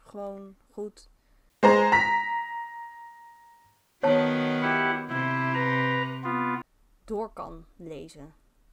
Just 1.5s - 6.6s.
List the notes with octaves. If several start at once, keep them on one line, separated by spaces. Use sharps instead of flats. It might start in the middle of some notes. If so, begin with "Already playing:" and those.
G#3 C5 A#5
A#5 B6
D#3 F#3 B3 C#5 A5
E4 G4 F#5
C3 E4
B4 A#5
B3 F4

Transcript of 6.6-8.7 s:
door kan lezen.